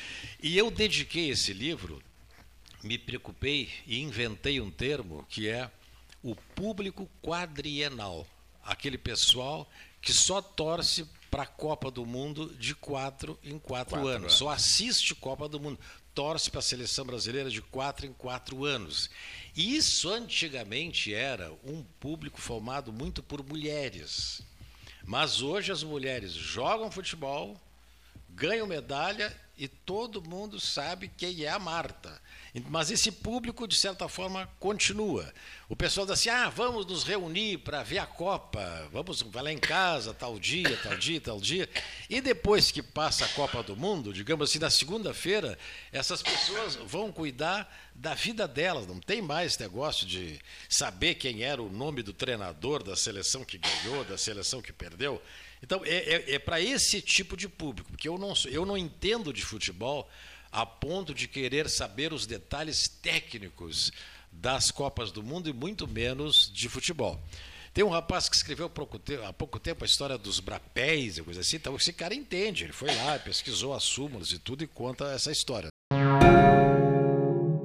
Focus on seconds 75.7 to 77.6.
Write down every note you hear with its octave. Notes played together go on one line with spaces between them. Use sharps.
C#3
D#3 G3 F4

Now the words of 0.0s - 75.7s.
E eu dediquei esse livro, me preocupei e inventei um termo que é o público quadrienal, aquele pessoal que só torce para a Copa do Mundo de quatro em quatro, Quatro anos. anos. Só assiste Copa do Mundo. Torce para a seleção brasileira de quatro em quatro anos. E Isso antigamente era um público formado muito por mulheres. Mas hoje as mulheres jogam futebol, ganham medalha e todo mundo sabe quem é a Marta. Mas esse público, de certa forma, continua. O pessoal diz assim: ah, vamos nos reunir para ver a Copa, vamos vai lá em casa, tal dia, tal dia, tal dia. E depois que passa a Copa do Mundo, digamos assim, na segunda-feira, essas pessoas vão cuidar da vida delas. Não tem mais negócio de saber quem era o nome do treinador da seleção que ganhou, da seleção que perdeu. Então, é, é, é para esse tipo de público, porque eu não, eu não entendo de futebol a ponto de querer saber os detalhes técnicos das Copas do Mundo e muito menos de futebol. Tem um rapaz que escreveu há pouco tempo, há pouco tempo a história dos brapéis e coisa assim, então esse cara entende, ele foi lá, pesquisou as súmulas e tudo e conta essa história.